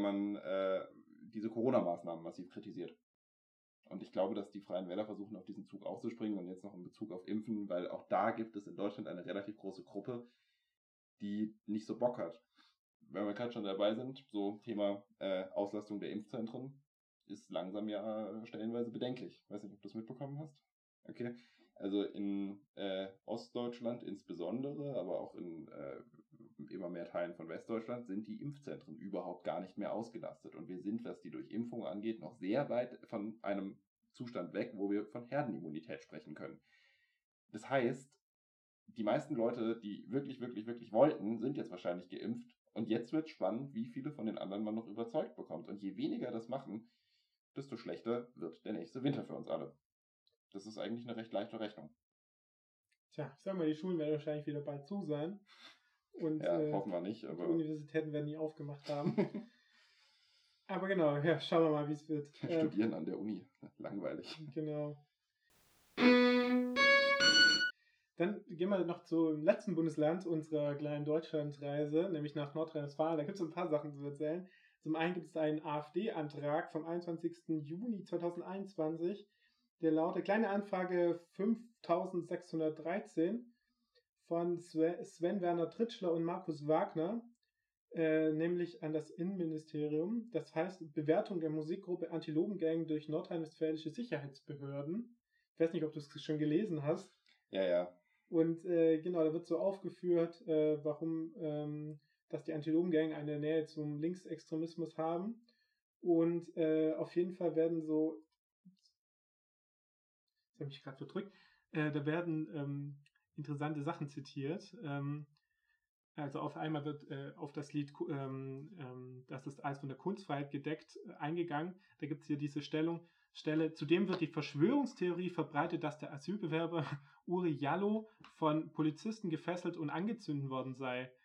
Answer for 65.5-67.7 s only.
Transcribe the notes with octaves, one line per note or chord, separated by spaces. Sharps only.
B3
C#5
F#6